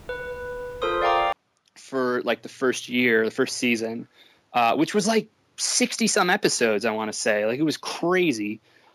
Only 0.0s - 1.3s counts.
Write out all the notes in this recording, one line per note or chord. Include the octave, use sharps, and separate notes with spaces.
B4
F4 A4 A#4 C5 C6 D#6
D5 F5 G5 A#5 D6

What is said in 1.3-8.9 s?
for like the first year, the first season, uh, which was like sixty some episodes. I want to say like it was crazy.